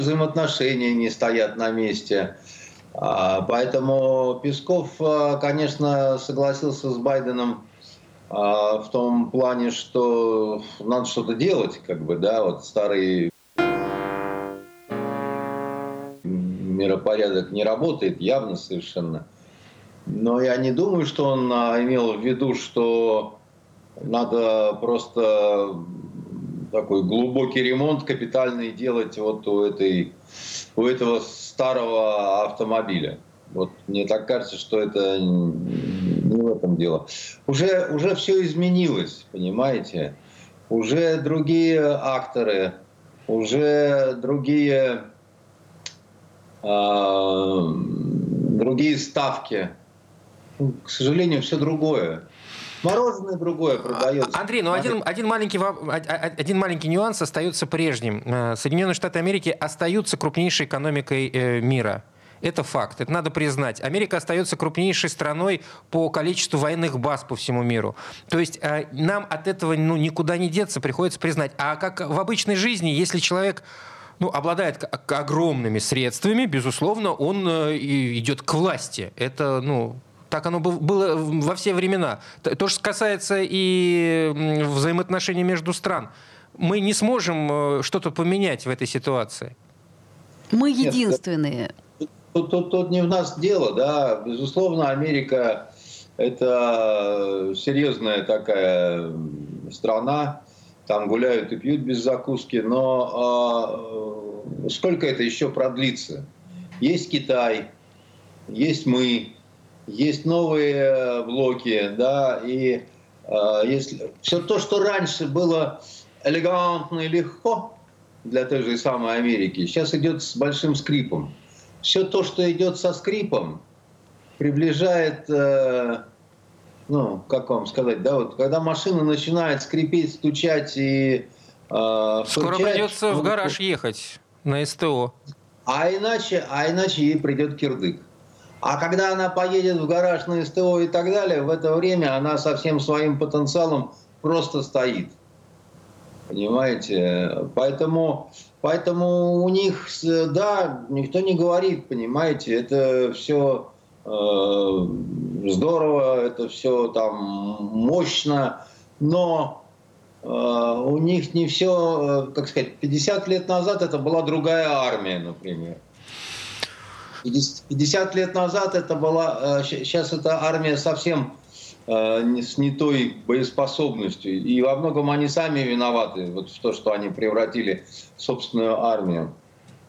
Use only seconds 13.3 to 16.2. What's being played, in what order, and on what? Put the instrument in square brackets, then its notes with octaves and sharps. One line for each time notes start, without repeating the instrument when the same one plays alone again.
[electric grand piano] C#2 D#3 [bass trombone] G2 [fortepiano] F4
[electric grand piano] A#2 G#3 D5 [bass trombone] C#3